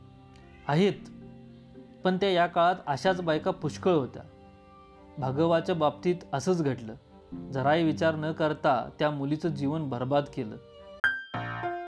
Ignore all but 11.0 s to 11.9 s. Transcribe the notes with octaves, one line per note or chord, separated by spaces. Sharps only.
G6
A#1
F4